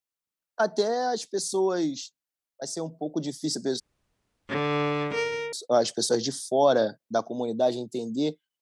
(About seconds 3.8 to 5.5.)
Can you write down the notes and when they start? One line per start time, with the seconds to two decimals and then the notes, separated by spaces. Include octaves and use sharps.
4.50 D3
5.15 A#4